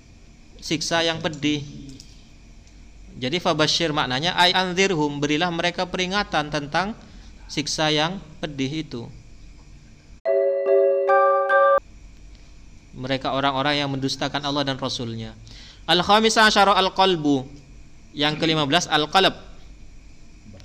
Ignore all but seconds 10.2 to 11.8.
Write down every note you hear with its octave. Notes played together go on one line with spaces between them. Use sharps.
G4 C#5 E5
G4 C#5 E5
C#5 G5 D6 G6
C#5 G5 D6 G6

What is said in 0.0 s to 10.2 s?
Siksa yang pedih. Jadi fabashir maknanya Ay anzirhum berilah mereka peringatan tentang Siksa yang pedih itu.